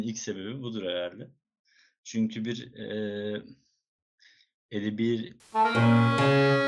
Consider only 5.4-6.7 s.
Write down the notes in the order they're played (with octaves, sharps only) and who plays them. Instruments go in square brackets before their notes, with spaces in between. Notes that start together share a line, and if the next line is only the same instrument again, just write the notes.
[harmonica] A3
A#3
[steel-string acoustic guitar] A#2 [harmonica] C#4
[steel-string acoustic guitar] C#3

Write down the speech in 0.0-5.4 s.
ilk sebebi budur herhalde. Çünkü bir e, edebi